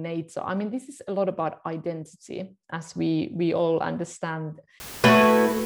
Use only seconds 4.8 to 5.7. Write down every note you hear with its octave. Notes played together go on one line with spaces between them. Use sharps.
A3 E4 F#4 B4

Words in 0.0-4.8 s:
NATO. I mean, this is a lot about identity, as we we all understand.